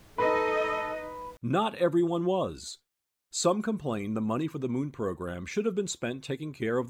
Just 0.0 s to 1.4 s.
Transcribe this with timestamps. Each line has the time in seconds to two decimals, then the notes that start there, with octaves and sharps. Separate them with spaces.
0.18 D#4 A4 B4 D#5